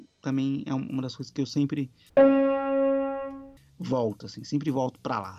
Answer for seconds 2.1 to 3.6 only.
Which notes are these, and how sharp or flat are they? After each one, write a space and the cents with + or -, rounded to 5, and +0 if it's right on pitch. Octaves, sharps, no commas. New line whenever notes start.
C#4 -30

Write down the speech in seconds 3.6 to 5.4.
volto, assim. Sempre volto pra lá.